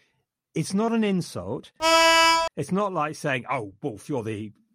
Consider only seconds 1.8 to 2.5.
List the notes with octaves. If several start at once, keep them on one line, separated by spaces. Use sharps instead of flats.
E4